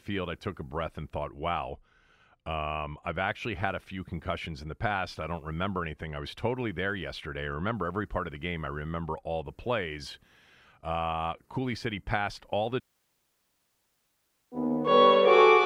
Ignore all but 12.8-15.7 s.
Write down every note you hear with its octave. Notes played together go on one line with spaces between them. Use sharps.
D#2 B3
G3 A4 B4 C#5
F#4 G#4 A4 D6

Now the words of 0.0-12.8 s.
field, I took a breath and thought, wow, um, I've actually had a few concussions in the past. I don't remember anything. I was totally there yesterday. I remember every part of the game. I remember all the plays. Uh, Cooley said he passed all the